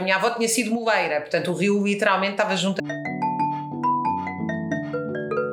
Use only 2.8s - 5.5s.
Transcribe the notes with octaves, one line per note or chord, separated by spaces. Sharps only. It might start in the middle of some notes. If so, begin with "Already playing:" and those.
Already playing: D3
E5
F#3 B3 D4 F#5
A5
D3 A5
B3 E4
B5
F#2 A5
F#5
E3 A3
E5
D3 E5
B4
A3 F#4
D5
A4
B4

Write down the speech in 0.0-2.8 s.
minha avó tinha sido moleira, portanto o rio literalmente estava junto